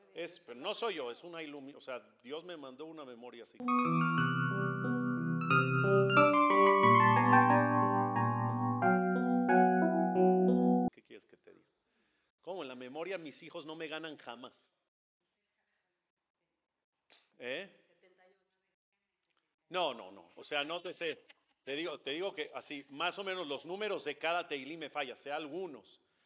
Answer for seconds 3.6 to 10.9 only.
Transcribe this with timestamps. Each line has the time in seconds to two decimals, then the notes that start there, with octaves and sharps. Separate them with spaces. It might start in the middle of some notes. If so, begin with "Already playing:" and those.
Already playing: B3
3.68 C#6 D#6
3.79 D#6
3.85 E3 D6 E6
4.01 D#6 F6
4.18 C3 E6 F#6
4.51 G3
4.84 B3
5.17 E3
5.41 E6
5.50 C3 D#6 F6
5.84 G3
6.10 F6
6.17 D4 D6 E6
6.33 C6 D6
6.50 G3 B5 C#6
6.66 B5 C#6
6.83 A#2 B5 C#6
6.95 C6
7.00 A5 B5
7.16 B3 G#5 A#5
7.32 G5 A5
7.50 D4 G#5 A#5
7.83 G3
8.16 A#2 G#5 A#5
8.49 B3
8.82 F#3 F5 G5
9.16 B3
9.49 F#3 F#5 G#5
9.82 E4
10.15 F#3
10.48 B3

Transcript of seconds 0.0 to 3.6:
es, pero no soy yo, es una iluminación, o sea, Dios me mandó una memoria, así